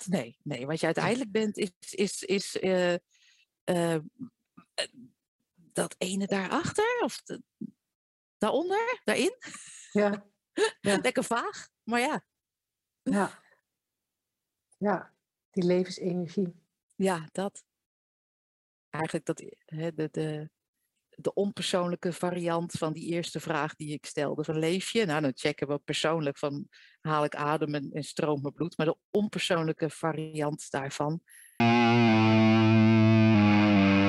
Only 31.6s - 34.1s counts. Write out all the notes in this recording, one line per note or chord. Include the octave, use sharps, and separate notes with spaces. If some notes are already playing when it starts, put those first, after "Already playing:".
Already playing: A#2
A2
G#2
G2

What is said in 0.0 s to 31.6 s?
Nee, nee. Wat je uiteindelijk bent, is, is, is uh, uh, dat ene daarachter? Of de, daaronder? Daarin? Ja. ja. Lekker vaag, maar ja. Ja. Ja, die levensenergie. Ja, dat. Eigenlijk dat, hè, de, de, de onpersoonlijke variant van die eerste vraag die ik stelde. Van leef je? Nou, dan checken we persoonlijk van haal ik adem en, en stroomt mijn bloed. Maar de onpersoonlijke variant daarvan,